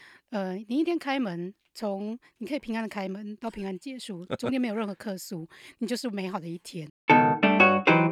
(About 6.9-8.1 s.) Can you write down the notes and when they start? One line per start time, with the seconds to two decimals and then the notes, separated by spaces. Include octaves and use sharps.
7.10 C#2 B2 D#3 A4
7.43 G3 A3 D4
7.60 G2 F#4 C#5
7.87 E3 F#3 D#4 G4 B4 C5